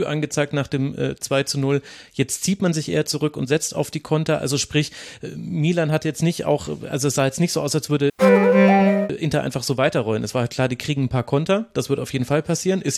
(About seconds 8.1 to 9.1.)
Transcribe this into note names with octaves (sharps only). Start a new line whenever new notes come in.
G3 C5
B4
G#4
B4
G3 C5
G5
D#5